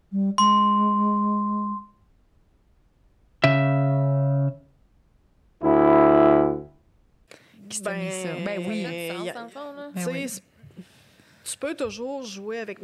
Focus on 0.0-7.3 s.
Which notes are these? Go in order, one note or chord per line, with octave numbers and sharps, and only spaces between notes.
G3
G#3 C6
C#3 E5
D2 E4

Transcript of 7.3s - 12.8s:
qui se Ben, ça. Ben oui. Fond, là. Ben Tu oui. tu peux toujours jouer avec.